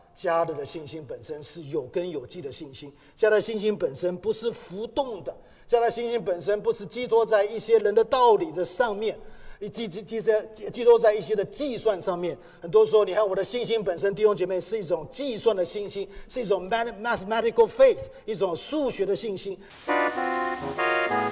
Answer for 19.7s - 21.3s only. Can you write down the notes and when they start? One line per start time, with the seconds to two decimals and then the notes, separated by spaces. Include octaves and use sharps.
19.88 D4 D#4 F4 F#4 B4 D5
20.16 C4 F4 F#4
20.60 E2 C#3
20.78 F4 F#4 A#4 C#5 D#5 F5
21.10 A2 B3 G#4